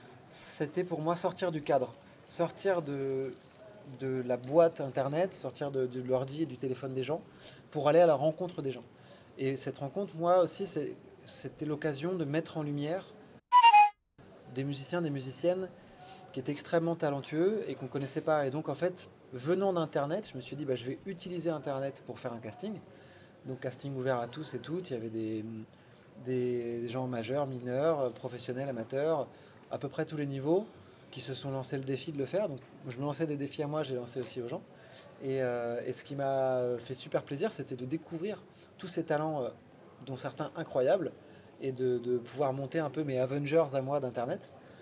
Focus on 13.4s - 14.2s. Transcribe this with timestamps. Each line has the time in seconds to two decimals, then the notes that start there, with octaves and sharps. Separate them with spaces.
13.53 B5
13.62 A#5
13.72 G#5